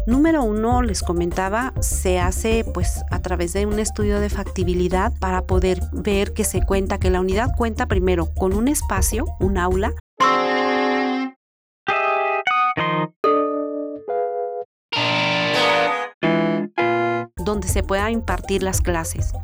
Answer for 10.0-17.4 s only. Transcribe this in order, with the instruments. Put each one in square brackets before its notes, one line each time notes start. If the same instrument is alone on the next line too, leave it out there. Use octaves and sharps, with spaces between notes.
[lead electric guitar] C4 [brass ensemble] D4 F#4 G#4 [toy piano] C6 C#6 E6
[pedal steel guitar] G4 G#4 D#5 E5
F#5 D#6
D#3 F3 D#4 C6
[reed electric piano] D4 D5 D#5 [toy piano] A4
[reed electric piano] G#4 B4 F5
[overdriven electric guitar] D4 A#4
[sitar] G#3 A#3 B3
[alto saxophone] E3 [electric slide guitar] G#3 D4 F4
[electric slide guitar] A#2 B4 G#5 [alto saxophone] F4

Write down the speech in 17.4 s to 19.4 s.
donde se pueda impartir las clases.